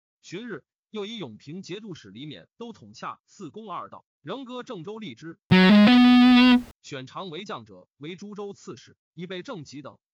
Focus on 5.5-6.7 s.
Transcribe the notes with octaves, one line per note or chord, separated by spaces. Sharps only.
F#3
G#3
B3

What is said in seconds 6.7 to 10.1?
选常为将者为株洲刺史，以备正己等。